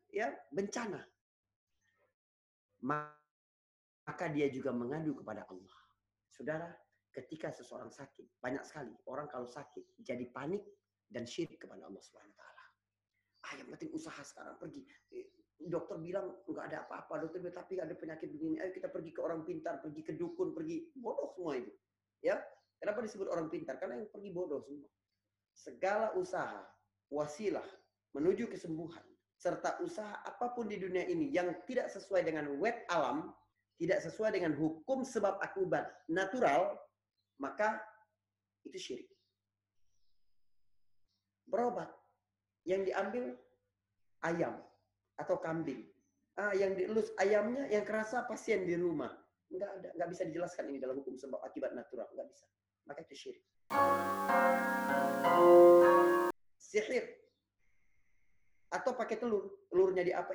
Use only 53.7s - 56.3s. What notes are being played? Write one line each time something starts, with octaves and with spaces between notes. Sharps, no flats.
G2 C#4 C#6 D6
A#3 C4
C#3
C3 F3 F5 B5
D#4 F4 A#4 C#5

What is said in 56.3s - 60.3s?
Sihir. Atau pakai telur, telurnya di apa?